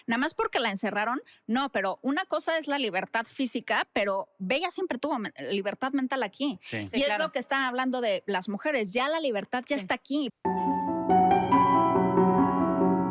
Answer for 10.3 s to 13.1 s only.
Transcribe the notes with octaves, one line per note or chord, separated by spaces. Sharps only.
F#3 A5
C#4
E4
F#3 F#5
F#3 G5
C#4 B5
E4
F#3
F#3
C#4
E4
F#3